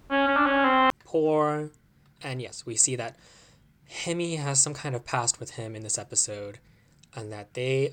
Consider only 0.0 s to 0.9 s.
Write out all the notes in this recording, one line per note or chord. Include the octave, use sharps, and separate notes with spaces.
C#4
C#4
D4
C#4
C4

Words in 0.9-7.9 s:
poor. And yes, we see that Hemi has some kind of past with him in this episode, and that they